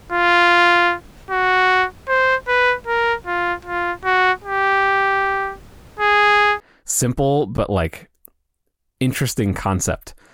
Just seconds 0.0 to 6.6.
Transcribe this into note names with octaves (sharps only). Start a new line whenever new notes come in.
F4
F#4
C5
B4
A#4
F4
F4
F#4
G4
G#4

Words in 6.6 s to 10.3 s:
simple but like interesting concept,